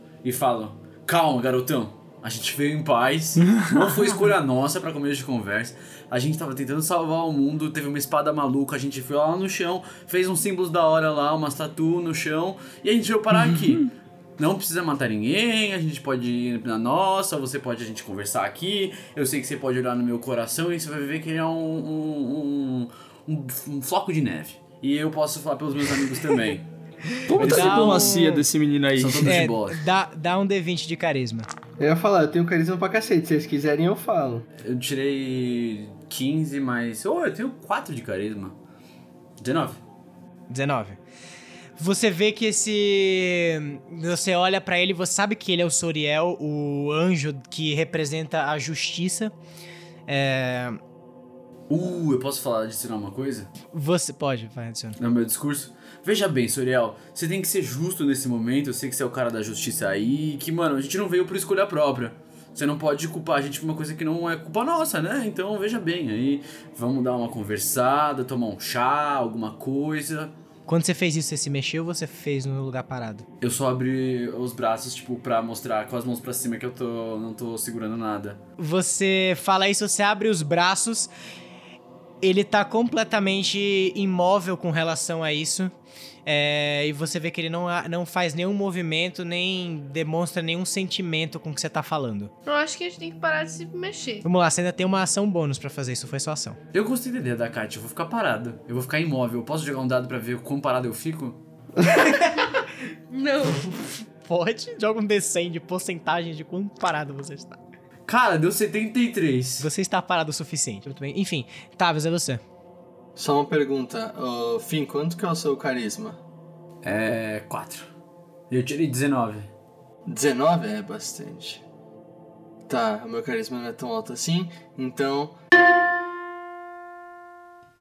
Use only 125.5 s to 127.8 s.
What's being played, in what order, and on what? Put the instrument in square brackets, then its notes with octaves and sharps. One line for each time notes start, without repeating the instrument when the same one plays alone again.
[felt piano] F4 [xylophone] A6